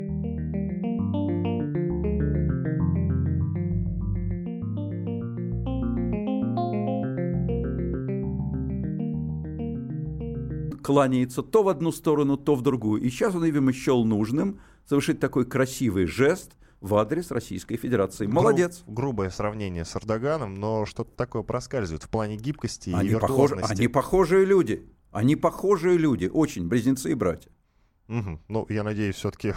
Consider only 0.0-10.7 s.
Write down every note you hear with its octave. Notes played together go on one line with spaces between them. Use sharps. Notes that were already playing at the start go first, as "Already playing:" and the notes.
Already playing: D#3 G3
D#2
A#3
D#3
G3
F3
A#3
G2
D4
F3
A#3
D3
F3
D2
G#3
D3
F3
C3
D#3
F2
G3
C3
D#3
G2
F3
G#1
G#1
G2
F3
F3
A#3
G#2
D4
F3
A#3
A#2
F3
A#1
C4
A#2
F3
G#3
C4
A#2
F4
G#3
C4
C3
F3
C2
A#3
C3
F3
C3
G3
D2
D2
C3
G3
D#3
A#3
D#2
D#2
D#3
A#3
C3
D#3
C2
A#3
C3
D#3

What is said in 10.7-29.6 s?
кланяется то в одну сторону, то в другую. И сейчас он, видимо, счел нужным совершить такой красивый жест в адрес Российской Федерации. Молодец. Гру- грубое сравнение с Эрдоганом, но что-то такое проскальзывает в плане гибкости они и виртуозности. Похожи, они похожие люди. Они похожие люди, очень, близнецы и братья. Угу. Ну, я надеюсь, все-таки